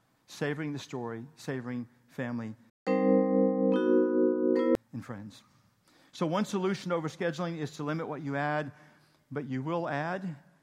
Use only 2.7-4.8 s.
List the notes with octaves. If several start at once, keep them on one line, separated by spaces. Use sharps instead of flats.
G3 C4 D#4 A#4 C5
B3 D#4 F#4
B3 E4 A#4 C5